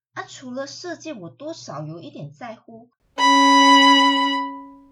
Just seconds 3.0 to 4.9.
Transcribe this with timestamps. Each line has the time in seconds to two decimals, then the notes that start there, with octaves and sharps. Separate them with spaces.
3.19 C#4 B5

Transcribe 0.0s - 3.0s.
啊，除了射箭，我多少有一点在乎。